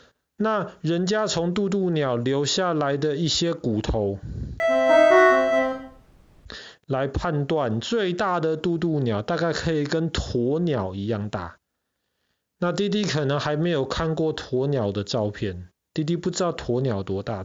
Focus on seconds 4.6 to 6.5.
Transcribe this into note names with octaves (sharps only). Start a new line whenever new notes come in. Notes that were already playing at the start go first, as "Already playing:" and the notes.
Already playing: E5
C4
D#4
F#4
C4
C4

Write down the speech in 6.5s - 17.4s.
来判断，最大的渡渡鸟大概可以跟鸵鸟一样大。那弟弟可能还没有看过鸵鸟的照片，弟弟不知道鸵鸟多大。